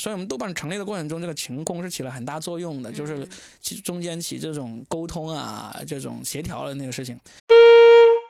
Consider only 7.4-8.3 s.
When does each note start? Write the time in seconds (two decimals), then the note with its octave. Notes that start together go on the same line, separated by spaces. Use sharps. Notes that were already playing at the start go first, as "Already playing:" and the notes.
7.51 A#4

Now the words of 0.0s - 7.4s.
所以我们豆瓣成立的过程中，这个晴空是起了很大作用的，就是其中间起这种沟通啊、这种协调的那个事情。